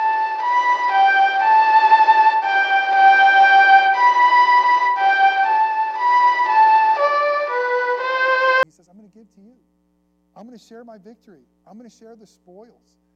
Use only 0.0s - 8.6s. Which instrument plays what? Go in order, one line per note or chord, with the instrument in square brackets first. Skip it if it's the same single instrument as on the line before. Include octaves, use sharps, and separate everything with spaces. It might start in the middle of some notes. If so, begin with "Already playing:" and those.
Already playing: [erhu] A5
B5
G5
A5
G5
G5
B5
G5
A5
B5
A5
D5
B4
C5